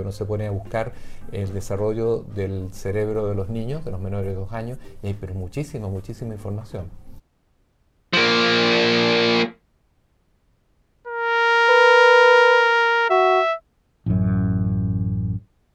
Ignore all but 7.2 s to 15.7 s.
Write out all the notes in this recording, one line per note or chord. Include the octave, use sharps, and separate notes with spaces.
F3 A#3
A#4
B4
F#4 E5
A1 F#2